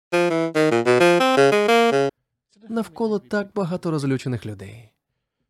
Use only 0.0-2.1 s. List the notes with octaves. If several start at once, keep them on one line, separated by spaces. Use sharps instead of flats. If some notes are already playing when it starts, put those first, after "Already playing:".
F3
E3
D#3
A#2
B2
F3
C4
C#3
G#3
A#3
C#3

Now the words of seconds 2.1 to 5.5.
Навколо так багато розлючених людей.